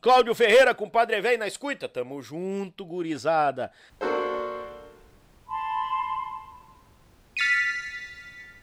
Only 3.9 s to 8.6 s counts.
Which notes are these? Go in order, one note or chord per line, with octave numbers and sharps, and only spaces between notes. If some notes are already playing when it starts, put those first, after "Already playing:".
A#3 D4 F#4 A4 C5
A5 B5 C6
F6 A6 B6 C#7 D#7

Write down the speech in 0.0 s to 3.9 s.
Cláudio Ferreira, com Padre Velho na escuta. Tamo junto, gurizada.